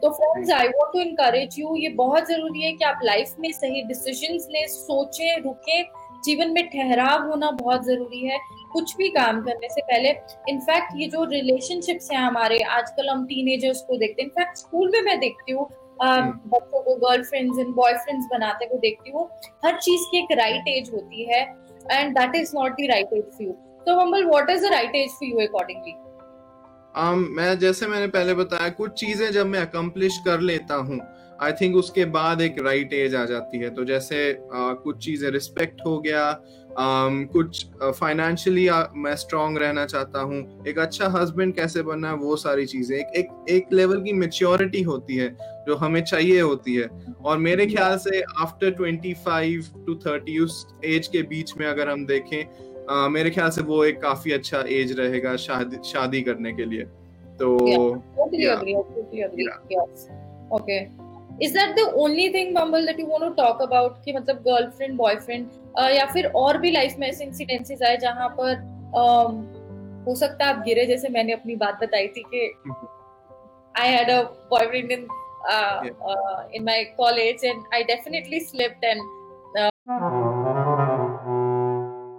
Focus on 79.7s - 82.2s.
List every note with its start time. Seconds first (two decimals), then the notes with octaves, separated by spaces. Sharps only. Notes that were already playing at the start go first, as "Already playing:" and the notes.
79.89 B3
80.00 F3
80.10 B2
80.21 A#2
80.32 B2
80.43 C3
80.54 C#3
80.65 D3
80.76 C#3
80.86 C3
80.97 B2
81.19 B2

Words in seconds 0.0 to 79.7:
तो friends I want to encourage you ये बहुत ज़रूरी है कि आप लाइफ में सही डिसीज़न लें सोचें रुके जीवन में ठहराव होना बहुत ज़रूरी है कुछ भी काम करने से पहले इनफैक्ट ये जो रिलेशनशिप्स हैं हमारे आजकल हम टीनेजर्स को देखते हैं इनफैक्ट स्कूल में मैं देखती हूँ। बच्चों को गर्लफ्रेंड्स एंड बॉयफ्रेंड्स बनाते हुए देखती हूँ। हर चीज़ की एक राइट एज होती है and that is not the right age for you तो बोल what is the right age for you accordingly um, मैं जैसे मैंने पहले बताया कुछ चीज़ें जब मैं अकम्पलिश कर लेता हूँ आई थिंक उसके बाद एक राइट एज आ जाती है। तो जैसे uh, कुछ चीज़ें रिस्पेक्ट हो गया um, कुछ फाइनेंशियली uh, मैं स्ट्रांग रहना चाहता हूँ एक अच्छा हस्बैंड कैसे बनना है वो सारी चीज़ें। एक एक एक लेवल की मेच्योरिटी होती है जो हमें चाहिए होती है। और मेरे ख्याल से after twenty five to thirty उस एज के बीच में अगर हम देखें uh, मेरे ख्याल से वो एक काफ़ी अच्छा एज रहेगा शादी शादी करने के लिए। तो okay is that the only thing bumble that you want to talk about कि मतलब गर्लफ्रेंड बॉयफ्रेंड या फिर और भी लाइफ में ऐसे इंसिडेंसेस आए जहाँ पर um, हो सकता है आप गिरे जैसे मैंने अपनी बात बताई थी कि I had a boyfriend in in my college and I definitely slipped and